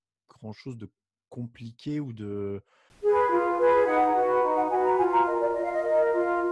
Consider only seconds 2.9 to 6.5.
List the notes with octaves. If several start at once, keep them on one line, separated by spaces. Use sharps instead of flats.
G#4 B4
F4
G#4 B4
D#4 F#5
F#4 B4
D#4
F#5
F#4 B4 G#5
A#5
F4 G#5
A#5
A#4 D#5
D5
F4 D#5
F5
D#5
A#4
F4